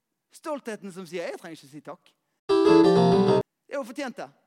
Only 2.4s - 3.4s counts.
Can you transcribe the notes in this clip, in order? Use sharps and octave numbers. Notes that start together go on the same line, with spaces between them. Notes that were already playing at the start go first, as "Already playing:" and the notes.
E4 G4
E3 A3 D4 E4 G#4
F3 G4 D5
C3 F3 A#3
B1 G3 B3
B1 C3 D#4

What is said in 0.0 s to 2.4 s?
Stoltheten som sier 'jeg trenger ikke si takk'.